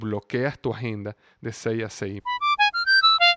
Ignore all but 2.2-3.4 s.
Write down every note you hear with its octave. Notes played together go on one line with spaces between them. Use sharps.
B5
D6
G#5
F6
G6
E6
F5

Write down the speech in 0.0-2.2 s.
bloqueas tu agenda de 6 a 6 y